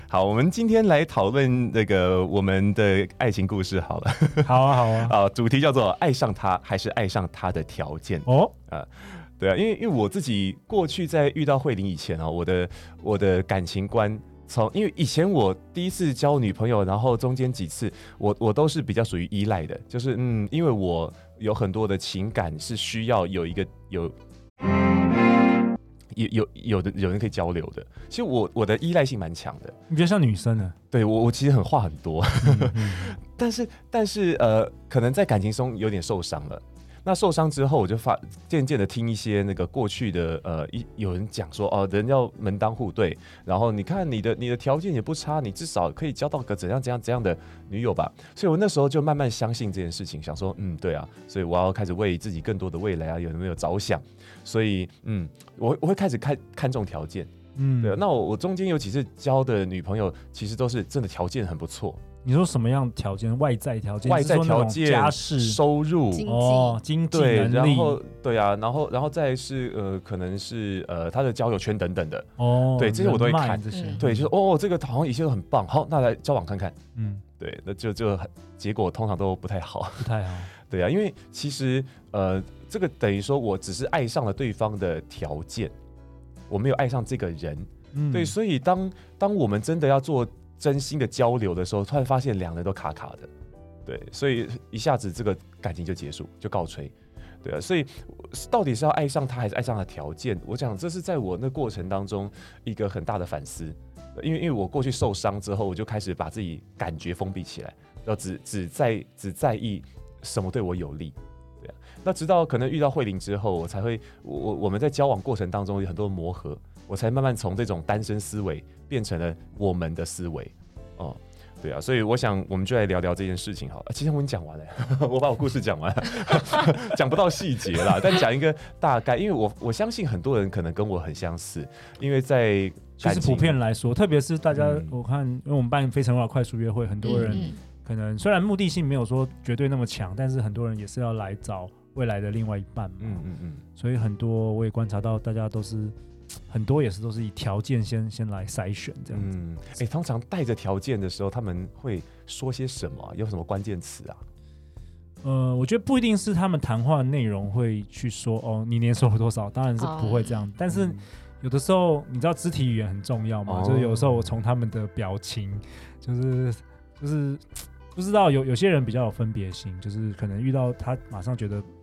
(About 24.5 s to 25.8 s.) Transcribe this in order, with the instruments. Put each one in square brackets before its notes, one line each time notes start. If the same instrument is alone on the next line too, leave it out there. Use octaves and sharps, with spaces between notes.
[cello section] F2 C3 F3 C4 [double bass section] G3
[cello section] A#2 G3 C4 F4 [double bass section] A#3